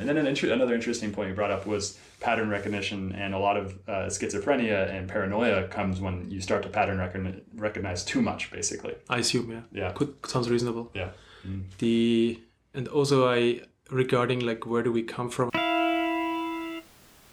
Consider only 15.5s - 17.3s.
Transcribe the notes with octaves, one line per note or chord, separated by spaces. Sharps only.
E4 F5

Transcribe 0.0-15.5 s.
and then an inter- another interesting point you brought up was pattern recognition, and a lot of uh, schizophrenia and paranoia comes when you start to pattern recogni- recognize too much, basically. I assume, yeah. Yeah. Could, sounds reasonable. Yeah. the and also I regarding like where do we come from